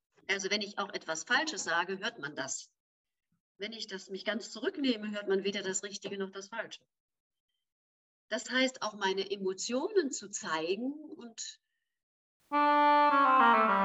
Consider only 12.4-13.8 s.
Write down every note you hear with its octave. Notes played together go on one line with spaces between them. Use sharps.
D4
C#4
C4
A#3
A3
G3